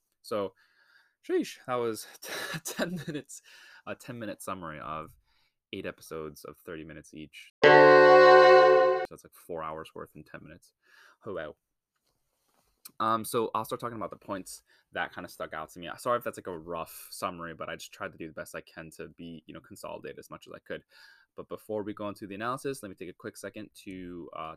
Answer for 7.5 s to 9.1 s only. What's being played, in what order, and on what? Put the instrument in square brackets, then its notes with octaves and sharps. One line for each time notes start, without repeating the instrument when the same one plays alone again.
[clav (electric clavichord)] D3 [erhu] F#4 [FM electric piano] A4 [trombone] C5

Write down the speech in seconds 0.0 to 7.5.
So sheesh, that was 10 minutes, a 10 minute summary of eight episodes of 30 minutes each.